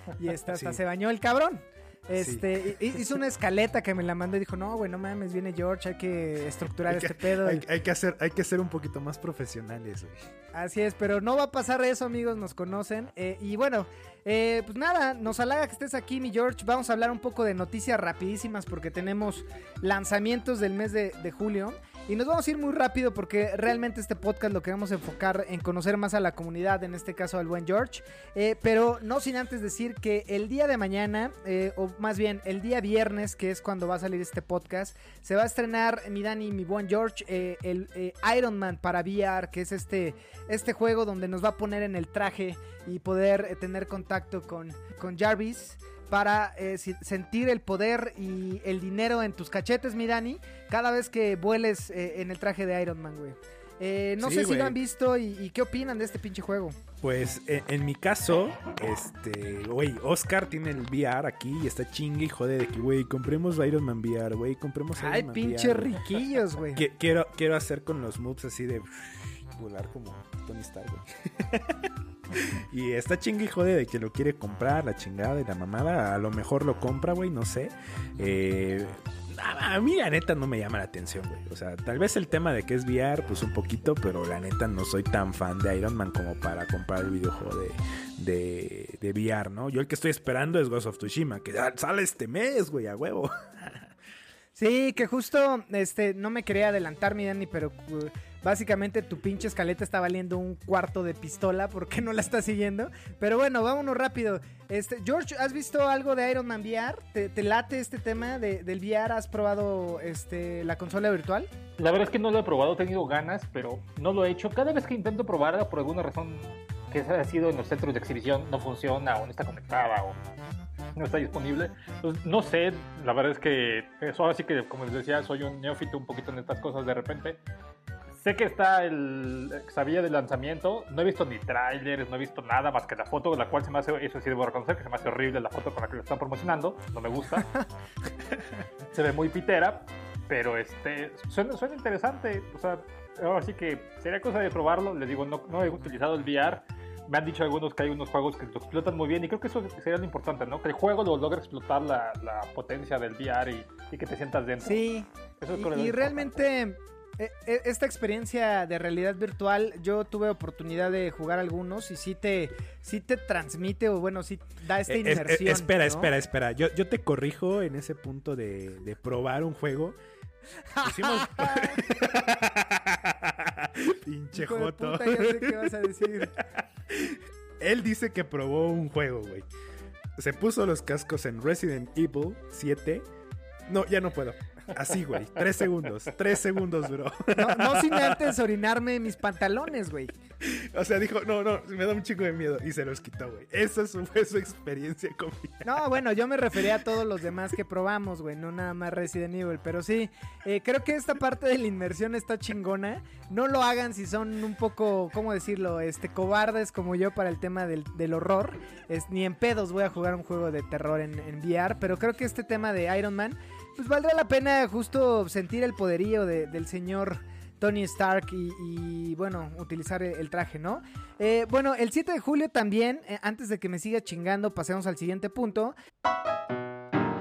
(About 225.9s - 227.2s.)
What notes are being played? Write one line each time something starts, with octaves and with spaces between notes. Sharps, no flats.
E5 F#5 B5 C#6 E6
D#5 E5 G#5
B2
F#2 A#2 D3 D#3 G3